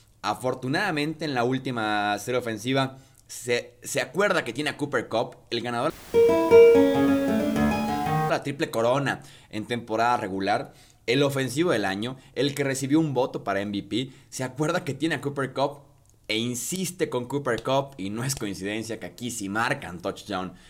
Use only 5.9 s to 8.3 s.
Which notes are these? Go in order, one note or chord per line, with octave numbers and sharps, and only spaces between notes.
A#4
E4
A#4
C#4
C#3
C#4
A3
D4
D2
G#5
D3
D#3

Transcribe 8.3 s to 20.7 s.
de la triple corona en temporada regular, el ofensivo del año, el que recibió un voto para MVP, se acuerda que tiene a Cooper Cup e insiste con Cooper Cup y no es coincidencia que aquí sí marcan touchdown